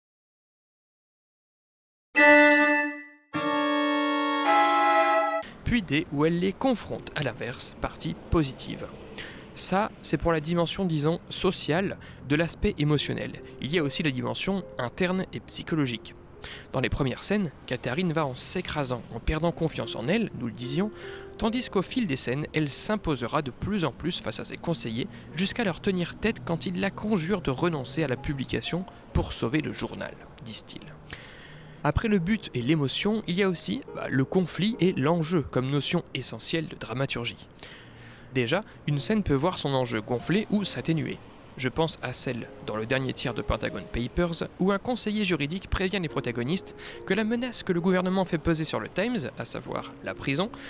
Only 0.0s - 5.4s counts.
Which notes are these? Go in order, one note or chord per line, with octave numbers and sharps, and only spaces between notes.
D4 A6 B6 E7
D4 A#4 C#5 A5
F#3 F4 E5 G#5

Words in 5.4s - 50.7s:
puis des où elle les confronte à l'inverse, partie positive. Ça, c'est pour la dimension, disons, sociale de l'aspect émotionnel. Il y a aussi la dimension interne et psychologique. Dans les premières scènes, Katharine va en s'écrasant, en perdant confiance en elle, nous le disions, tandis qu'au fil des scènes, elle s'imposera de plus en plus face à ses conseillers, jusqu'à leur tenir tête quand ils la conjurent de renoncer à la publication pour sauver le journal, disent-ils. Après le but et l'émotion, il y a aussi bah, le conflit et l'enjeu comme notion essentielle de dramaturgie. Déjà, une scène peut voir son enjeu gonfler ou s'atténuer. Je pense à celle dans le dernier tiers de Pentagon Papers où un conseiller juridique prévient les protagonistes que la menace que le gouvernement fait peser sur le Times, à savoir la prison,